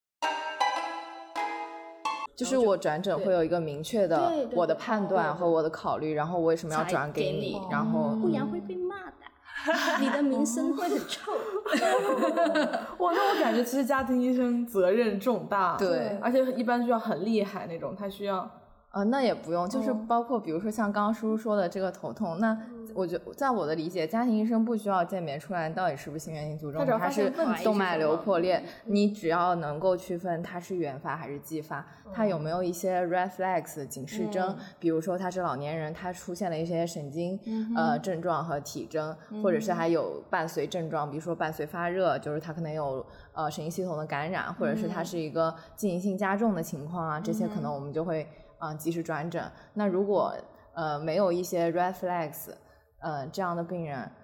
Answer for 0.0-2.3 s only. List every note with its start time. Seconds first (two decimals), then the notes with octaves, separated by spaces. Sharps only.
0.22 G4 A4 D#5 A#5
0.60 G5 G#5 B5
0.76 E4 E5
1.36 E4 G#4 A#4
2.05 A5 C6 C#6